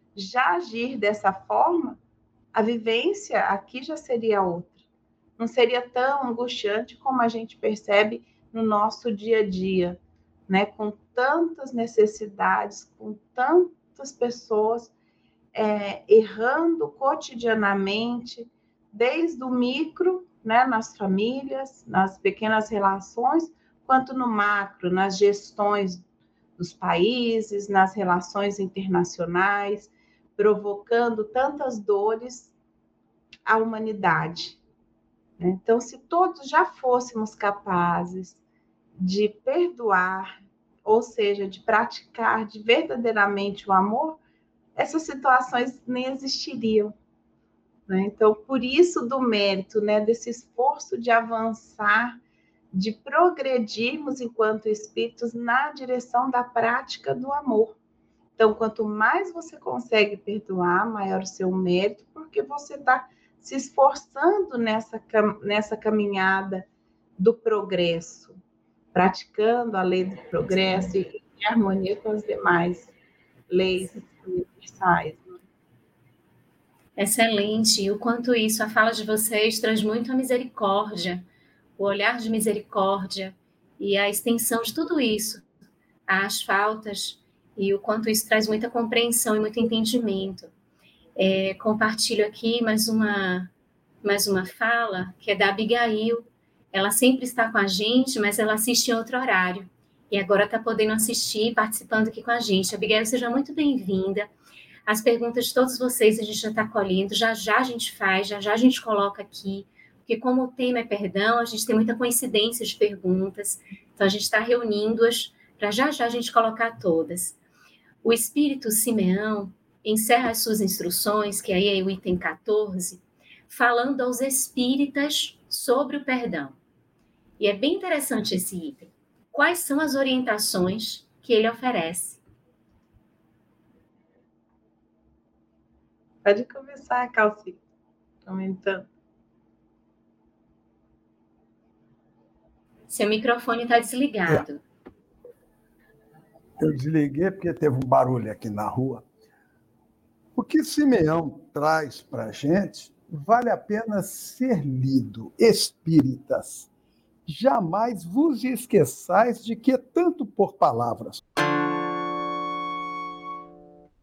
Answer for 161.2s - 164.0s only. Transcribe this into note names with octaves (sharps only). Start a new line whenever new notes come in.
D3 F3 D4 C#6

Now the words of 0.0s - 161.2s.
já agir dessa forma, a vivência aqui já seria outra. Não seria tão angustiante como a gente percebe no nosso dia a dia, né, com tantas necessidades, com tantas pessoas é, errando cotidianamente, desde o micro, né, nas famílias, nas pequenas relações, quanto no macro, nas gestões dos países, nas relações internacionais, provocando tantas dores à humanidade. Né. Então, se todos já fôssemos capazes de perdoar, ou seja, de praticar de verdadeiramente o amor, essas situações nem existiriam. Né? Então, por isso do mérito, né, desse esforço de avançar, de progredirmos enquanto espíritos na direção da prática do amor. Então, quanto mais você consegue perdoar, maior o seu mérito, porque você está se esforçando nessa, nessa caminhada do progresso praticando a lei do progresso e em harmonia com as demais leis universais. Né? Excelente. E o quanto isso, a fala de vocês traz muito a misericórdia, o olhar de misericórdia e a extensão de tudo isso às faltas e o quanto isso traz muita compreensão e muito entendimento. É, compartilho aqui mais uma mais uma fala que é da Abigail, ela sempre está com a gente, mas ela assiste em outro horário. E agora está podendo assistir, participando aqui com a gente. Abigail, seja muito bem-vinda. As perguntas de todos vocês a gente já está colhendo, já já a gente faz, já já a gente coloca aqui, porque como o tema é perdão, a gente tem muita coincidência de perguntas, então a gente está reunindo-as para já já a gente colocar todas. O Espírito Simeão encerra as suas instruções, que aí é o item 14, falando aos espíritas sobre o perdão. E é bem interessante esse item. Quais são as orientações que ele oferece? Pode começar, Calci, comentando. Seu microfone está desligado. Eu desliguei porque teve um barulho aqui na rua. O que Simeão traz para a gente vale a pena ser lido. Espíritas, jamais vos esqueçais de que, tanto por palavras